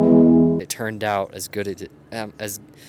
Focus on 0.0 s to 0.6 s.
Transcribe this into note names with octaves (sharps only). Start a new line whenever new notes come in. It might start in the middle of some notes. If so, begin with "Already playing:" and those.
Already playing: E2 E3 G#3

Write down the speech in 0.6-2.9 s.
it turned out as good as um, as